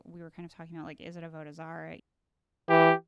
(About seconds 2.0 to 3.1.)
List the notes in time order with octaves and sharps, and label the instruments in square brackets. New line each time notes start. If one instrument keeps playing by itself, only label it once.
[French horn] E3 [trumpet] G4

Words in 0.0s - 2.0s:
we were kind of talking about, like, is it avodah zarah